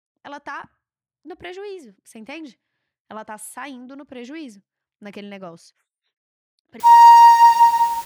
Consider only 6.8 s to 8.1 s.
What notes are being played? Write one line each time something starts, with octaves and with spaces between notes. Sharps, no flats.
A#5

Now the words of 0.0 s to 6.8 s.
ela tá no prejuízo, você entende? Ela tá saindo no prejuízo naquele negócio. Por